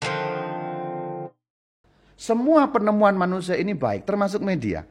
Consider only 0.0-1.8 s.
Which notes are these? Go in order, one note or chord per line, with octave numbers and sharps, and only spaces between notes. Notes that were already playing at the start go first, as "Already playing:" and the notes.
D3 D#3 F3 C4